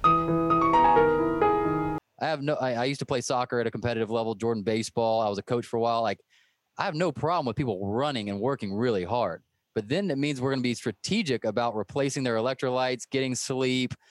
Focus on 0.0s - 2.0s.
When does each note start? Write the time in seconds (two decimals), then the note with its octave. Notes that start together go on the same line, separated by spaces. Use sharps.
0.04 E3 D#6
0.28 E3
0.50 E3 D#6
0.61 C#6
0.73 B3 A#5
0.84 G#5
0.96 D#3 A#4
1.19 E4
1.41 E4 G#4
1.65 D#3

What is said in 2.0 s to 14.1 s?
i have no I, I used to play soccer at a competitive level jordan baseball i was a coach for a while like i have no problem with people running and working really hard but then it means we're going to be strategic about replacing their electrolytes getting sleep